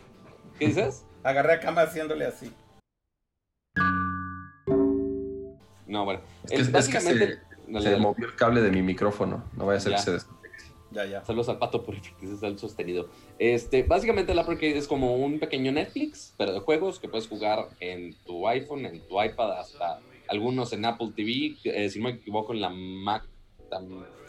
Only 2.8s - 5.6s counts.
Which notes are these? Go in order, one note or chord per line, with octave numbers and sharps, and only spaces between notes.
F#2 D3 D6 F#6 G#6
G1 D2 C#4 G4 E5